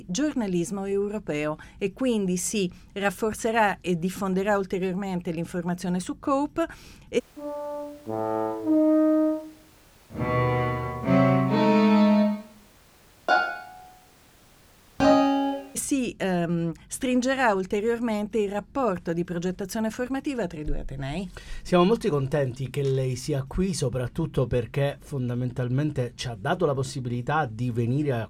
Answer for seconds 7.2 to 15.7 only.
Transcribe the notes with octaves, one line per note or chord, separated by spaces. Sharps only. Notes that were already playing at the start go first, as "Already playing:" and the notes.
D4
A2
D#4
D#2 B2
C3 F#3
G#3 A3 D#4
F5 F#5 G#5
C#4 G4 D#5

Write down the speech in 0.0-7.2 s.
giornalismo europeo e quindi si rafforzerà e diffonderà ulteriormente l'informazione su COPE e